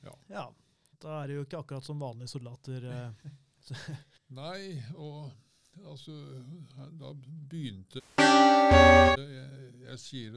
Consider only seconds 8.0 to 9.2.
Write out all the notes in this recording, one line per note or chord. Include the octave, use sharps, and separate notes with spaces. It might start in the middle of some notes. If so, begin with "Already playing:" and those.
C#4 D4 G4
E2 C#5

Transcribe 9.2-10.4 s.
jeg, jeg sier